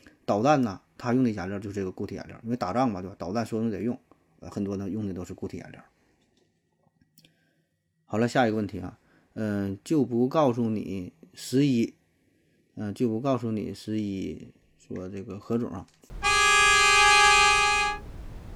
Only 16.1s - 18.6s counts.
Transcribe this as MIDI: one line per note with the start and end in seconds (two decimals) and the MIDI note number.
16.25 17.94 67
16.25 17.94 68
16.25 17.94 80